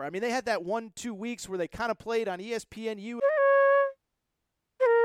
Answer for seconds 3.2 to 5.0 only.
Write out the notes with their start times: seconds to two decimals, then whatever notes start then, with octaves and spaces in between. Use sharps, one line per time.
3.21 C#5
3.29 D#5
3.37 C#5
4.80 C5
4.86 A#4